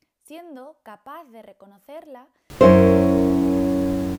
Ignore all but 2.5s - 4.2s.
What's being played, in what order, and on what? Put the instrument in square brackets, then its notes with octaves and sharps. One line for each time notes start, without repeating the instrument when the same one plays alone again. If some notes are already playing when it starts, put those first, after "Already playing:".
[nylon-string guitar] F#2 C#4 E4 A#4 C5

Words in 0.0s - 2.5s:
siendo capaz de reconocerla